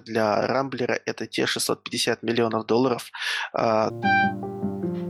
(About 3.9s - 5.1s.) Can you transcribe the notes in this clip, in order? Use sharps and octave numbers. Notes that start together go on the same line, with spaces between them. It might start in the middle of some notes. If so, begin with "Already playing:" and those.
Already playing: A#2
G2 G5
G2
G4
G2
F3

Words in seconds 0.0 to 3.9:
для Рамблера– это те 650 миллионов долларов, а,